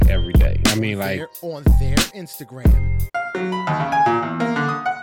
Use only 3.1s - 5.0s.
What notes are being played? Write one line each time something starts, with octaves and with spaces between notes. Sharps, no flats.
F5
F#3
B5
D#2
C#3
G#5
A#2
E2
A#3
D3
D#6
F#5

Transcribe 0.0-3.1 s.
every day. I mean, like They're on their Instagram.